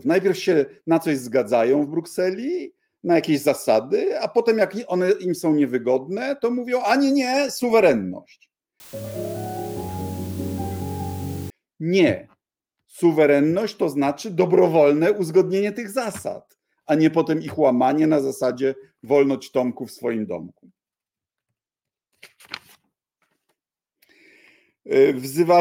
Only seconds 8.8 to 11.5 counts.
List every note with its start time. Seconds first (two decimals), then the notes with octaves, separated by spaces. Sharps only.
8.93 G#2 C#5
9.04 D5
9.14 F3 G#3 D#5
9.24 E5
9.34 G#2 F#5
9.46 F#5
9.55 F3 G#3 G5
9.76 F#2 G#5
9.96 D#3 G3 A#3 C#4
10.17 F#2
10.38 D#3 G3 A#3 C#4
10.58 F#2 G5
10.79 C#3 E3 G#5
10.99 F#2 G5
11.20 C#3 E3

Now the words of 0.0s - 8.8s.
Najpierw się na coś zgadzają w Brukseli, na jakieś zasady, a potem, jak one im są niewygodne, to mówią: a nie, nie, suwerenność.